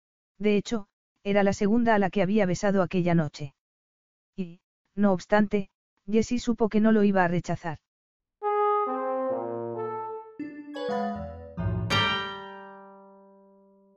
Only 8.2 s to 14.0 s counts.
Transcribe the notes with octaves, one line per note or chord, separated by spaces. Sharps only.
G#4
C4
A#2
A4
D4
B4 C#5 G#5 C#6 G#6
G#3 F5 F#5 B5 A6
E2
B1 F#2 A2 D#3 F3
G3 G5 A#5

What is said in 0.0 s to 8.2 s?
De hecho, era la segunda a la que había besado aquella noche. Y, no obstante, Jessie supo que no lo iba a rechazar.